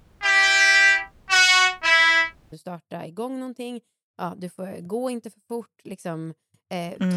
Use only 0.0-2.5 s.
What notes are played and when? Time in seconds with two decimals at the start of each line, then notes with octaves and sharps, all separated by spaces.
0.23 E4 G4
1.31 F#4
1.84 E4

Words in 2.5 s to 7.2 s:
du starta igång någonting. Ja, du får gå inte för fort, liksom, eh, Mm.